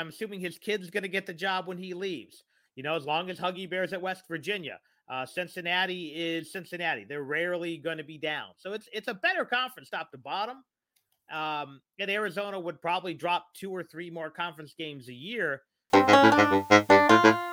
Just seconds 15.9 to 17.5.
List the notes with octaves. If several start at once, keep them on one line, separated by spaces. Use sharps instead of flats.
G2 C4
G#2
C#4
A2
D4
G#2
G2
G#2
G2 D4
A2 F4
A2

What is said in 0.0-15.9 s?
I'm assuming his kid's going to get the job when he leaves. You know, as long as Huggy Bear's at West Virginia, uh, Cincinnati is Cincinnati. They're rarely going to be down, so it's it's a better conference top to bottom. Um, and Arizona would probably drop two or three more conference games a year.